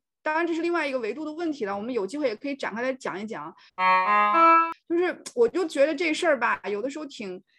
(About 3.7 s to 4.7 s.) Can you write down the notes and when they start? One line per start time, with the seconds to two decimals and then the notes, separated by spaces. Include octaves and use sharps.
3.79 F#3
4.06 G#3
4.33 E4